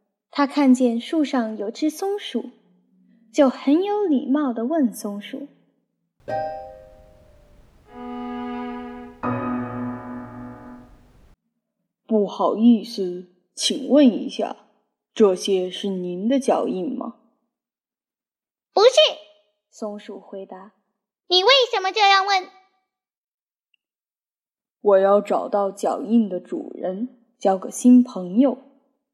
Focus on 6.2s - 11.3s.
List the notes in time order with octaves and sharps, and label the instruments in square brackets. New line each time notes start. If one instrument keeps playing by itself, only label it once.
[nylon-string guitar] C5 D5 D#5 G5
[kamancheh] B3 G#4
[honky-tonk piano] A#1 B2 D3 B3 C#5 D#6